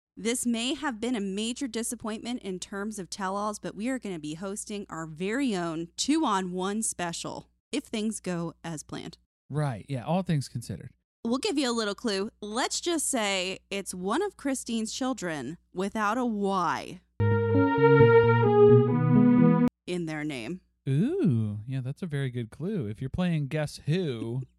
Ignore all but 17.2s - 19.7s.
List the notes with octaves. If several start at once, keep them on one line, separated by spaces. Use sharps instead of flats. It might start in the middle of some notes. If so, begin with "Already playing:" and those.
Already playing: G#2 G#3 A#4
G#2
C#4 A#4
C#3
A#2
A#2
A#3 G#4
B2
D#3 B3
G#3
E3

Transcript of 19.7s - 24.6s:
in their name. Ooh. Yeah. That's a very good clue. If you're playing Guess Who,